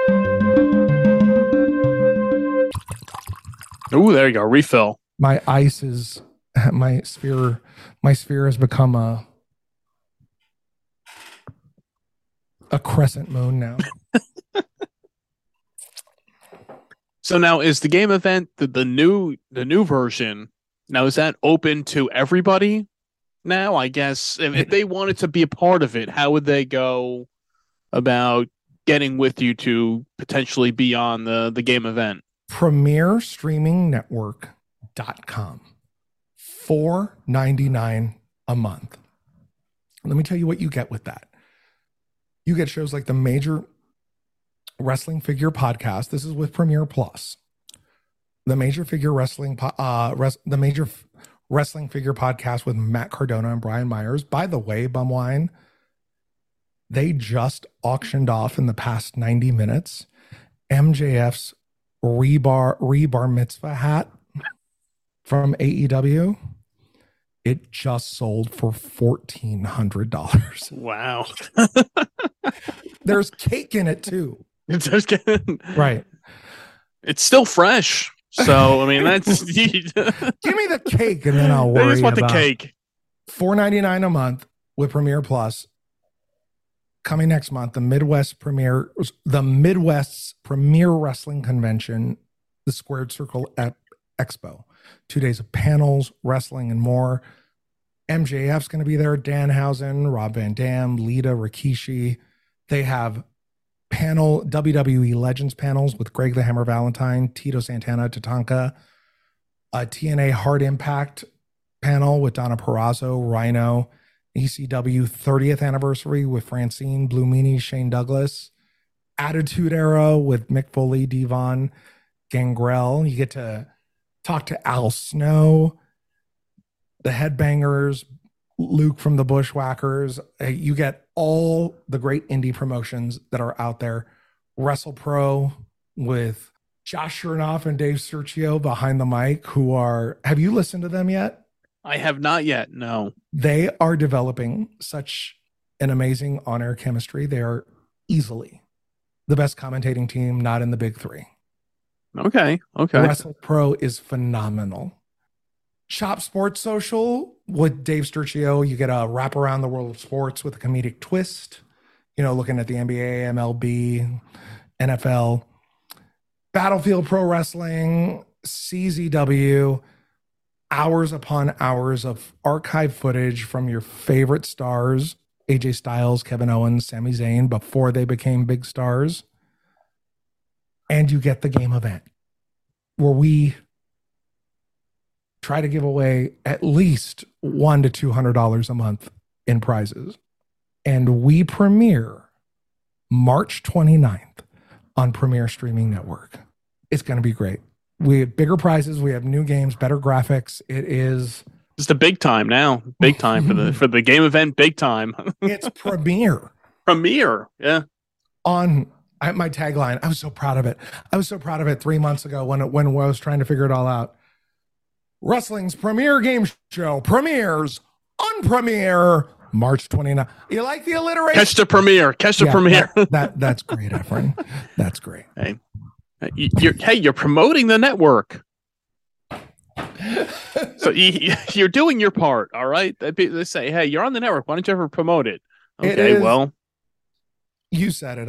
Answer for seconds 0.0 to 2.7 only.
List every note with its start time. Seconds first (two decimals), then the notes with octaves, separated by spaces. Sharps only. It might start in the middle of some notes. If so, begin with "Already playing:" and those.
Already playing: C5
0.08 G3
0.25 G2
0.40 G#3 C5
0.56 D4
0.72 G#3
0.88 D3 C5
1.05 G#3
1.20 G#3
1.36 A#3
1.53 D4
1.68 D4
1.84 C3
2.00 G#3
2.16 G#3
2.31 D4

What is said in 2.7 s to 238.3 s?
Ooh, there you go. Refill. my ice is my sphere my sphere has become a a crescent moon now So now is the game event the, the new the new version? Now is that open to everybody? Now I guess if, if they wanted to be a part of it, how would they go about getting with you to potentially be on the the game event? Premier streaming network.com 4.99 a month. Let me tell you what you get with that. You get shows like the major wrestling figure podcast. This is with premier plus. The major figure wrestling uh res- the major wrestling figure podcast with matt cardona and brian myers. By the way bumwine they just auctioned off in the past 90 minutes mjf's rebar rebar mitzvah hat from AEW. It just sold for fourteen hundred dollars. Wow. There's cake in it too. It's just kidding. Right. It's still fresh. So I mean that's Give me the cake and then I'll They worry just want the cake. Four ninety nine a month with Premier Plus. Coming next month, the Midwest Premier, the Midwest's Premier Wrestling Convention, the Squared Circle Expo. Two days of panels, wrestling, and more. MJF's going to be there. Danhausen, Rob Van Dam, Lita, Rikishi. They have panel WWE Legends panels with Greg the Hammer Valentine, Tito Santana, Tatanka, a TNA Hard Impact panel with Donna Perazzo, Rhino, ECW 30th anniversary with Francine, Blue Meanie, Shane Douglas, Attitude Era with Mick Foley, Devon, Gangrel. You get to talk to Al Snow, the Headbangers, Luke from the Bushwhackers. You get all the great indie promotions that are out there. Wrestle Pro with Josh Chernoff and Dave Sergio behind the mic, who are, have you listened to them yet? I have not yet. No. they are developing such an amazing on-air chemistry. They are easily the best commentating team, not in the big three. Okay. Okay. Wrestle Pro is phenomenal. Chop Sports Social with Dave Sturcio, you get a wrap around the world of sports with a comedic twist. You know, looking at the NBA, MLB, NFL, Battlefield Pro Wrestling, CZW, hours upon hours of archive footage from your favorite stars, AJ Styles, Kevin Owens, Sami Zayn, before they became big stars. And you get the game event where we try to give away at least one to two hundred dollars a month in prizes. And we premiere March 29th on Premier Streaming Network. It's going to be great. We have bigger prizes, we have new games, better graphics. It is Just a big time now. Big time for the for the game event. Big time It's premiere premiere. Yeah. on I, my tagline. I was so proud of it. I was so proud of it three months ago when it, when I was trying to figure it all out. Wrestling's premiere game show premieres on premiere March 29th. You like the alliteration? Catch the premiere. Catch the Yeah, premiere. That, that- that's great, Efren. That's great. You- you're, hey, you're promoting the network. so you, you're doing your part, all right? They say, hey, you're on the network. Why don't you ever promote it? Okay, well, You said it.